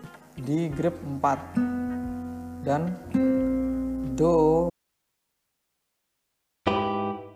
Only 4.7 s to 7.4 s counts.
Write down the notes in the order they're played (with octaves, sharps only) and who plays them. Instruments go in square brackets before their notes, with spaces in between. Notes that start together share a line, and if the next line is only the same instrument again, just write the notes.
[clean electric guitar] G#2 E4 G4 B4